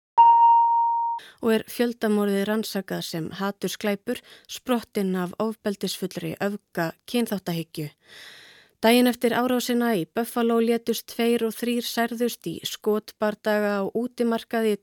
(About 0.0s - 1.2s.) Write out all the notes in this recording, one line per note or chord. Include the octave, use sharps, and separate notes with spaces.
A#5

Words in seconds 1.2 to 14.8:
og er fjöldamorðið rannsakað sem hatur sklæpur sprottinn af ofbeldisfullri öfga kynþáttahyggju. Dægin eftir árásina í Buffalo létust tveir og þrýr særðust í skotbardaga á útimarkaði í